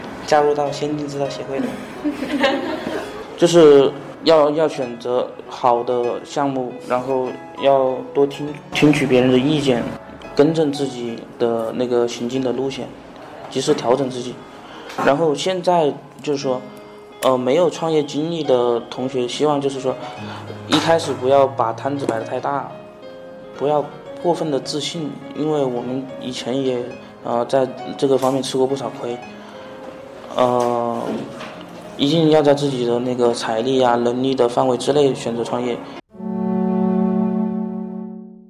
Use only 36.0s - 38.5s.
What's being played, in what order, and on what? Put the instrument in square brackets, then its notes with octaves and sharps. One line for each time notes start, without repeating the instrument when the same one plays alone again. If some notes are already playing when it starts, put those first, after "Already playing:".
[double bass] F#3 A3